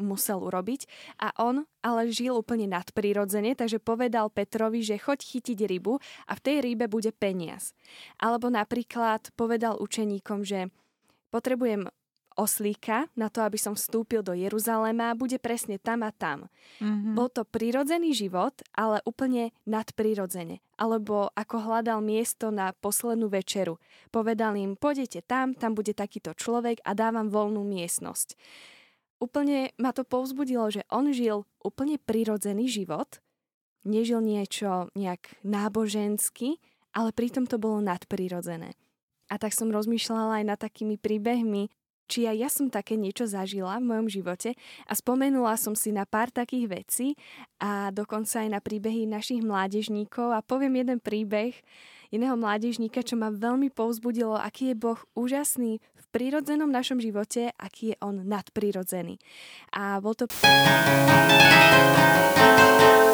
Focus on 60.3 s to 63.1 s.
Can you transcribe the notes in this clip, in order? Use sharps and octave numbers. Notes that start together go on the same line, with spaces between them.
C#3 G#5
E3 G#3 D#4
C#3
E3 G#3 D#4
C#3 A5
F#5 G#5
E3 G#3 D#4 E5
D#5
C#3 C5
E3 G#3 D#4
F#3
A3 C4 D#4
F#3 C5
A3 C4 D#4